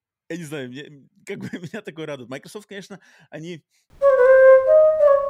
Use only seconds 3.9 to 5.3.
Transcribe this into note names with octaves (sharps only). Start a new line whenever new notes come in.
C#5
C5
B4
C5
D#5
D5
C#5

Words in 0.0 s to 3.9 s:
я не знаю, мне, как бы меня такое радует. Microsoft, конечно, они,